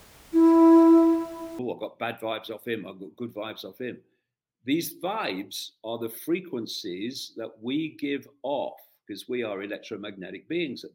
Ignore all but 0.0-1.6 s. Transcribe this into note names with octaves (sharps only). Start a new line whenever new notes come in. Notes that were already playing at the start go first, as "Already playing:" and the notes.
E4